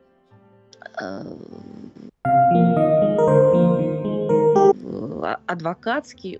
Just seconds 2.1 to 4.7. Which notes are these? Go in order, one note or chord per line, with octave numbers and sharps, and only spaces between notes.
C3 F5
F3 A#3
D#3 D#5
G#3
A#4
D3 C5
F3 A#3
D#3
G#3
D#3 A#4
G#3 G4